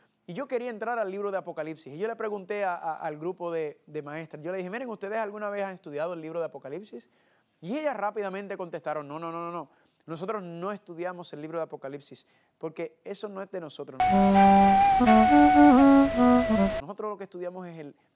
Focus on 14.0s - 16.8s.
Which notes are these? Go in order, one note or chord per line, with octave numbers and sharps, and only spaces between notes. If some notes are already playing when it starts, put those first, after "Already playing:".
Already playing: F#5
G3
G5
B3
A3 F#5
D4
D4
B3
C#4 E5 F#5
B3
A3
G3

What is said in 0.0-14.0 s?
Y yo quería entrar al libro de Apocalipsis. Y yo le pregunté al grupo de, de maestras, yo le dije, miren, ¿ustedes alguna vez han estudiado el libro de Apocalipsis? Y ellas rápidamente contestaron, no, no, no, no, no. Nosotros no estudiamos el libro de Apocalipsis, porque eso no es de nosotros.